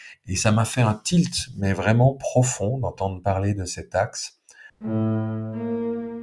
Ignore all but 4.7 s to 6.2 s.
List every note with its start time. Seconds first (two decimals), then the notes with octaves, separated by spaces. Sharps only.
4.82 A2
5.54 A#3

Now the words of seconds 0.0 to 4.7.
Et ça m'a fait un tilt, mais vraiment profond, d'entendre parler de cet axe